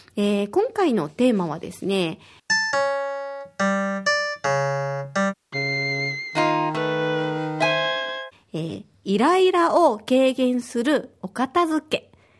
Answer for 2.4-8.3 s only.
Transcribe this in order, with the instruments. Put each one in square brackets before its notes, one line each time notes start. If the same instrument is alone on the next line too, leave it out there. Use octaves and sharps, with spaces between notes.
[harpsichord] A5
C#4
G3
D5
C#3
G3
[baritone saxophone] C#3 [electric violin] C7
[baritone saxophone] D#3 [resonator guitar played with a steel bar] A#3 D#4 F4
[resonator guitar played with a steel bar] A3 [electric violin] B4
[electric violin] C5 G#6 [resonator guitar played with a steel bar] E5 G#5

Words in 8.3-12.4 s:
えー、イライラを軽減するお片付け